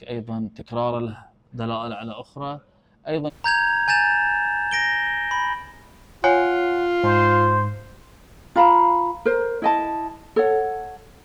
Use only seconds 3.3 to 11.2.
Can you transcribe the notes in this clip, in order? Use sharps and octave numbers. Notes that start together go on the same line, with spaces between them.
A#5 G6 G#6 F7
G#5 G6 A6 E7 F7
A#6 D7 G7
B5
F4 C#5 F#5 G#5
G#2 C5
F4 F5 A#5 B5
A#4 C5
E4 D#5 A5
A4 C#5 F#5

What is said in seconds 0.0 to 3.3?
أيضا تكرار له دلائل على أخرى. أيضا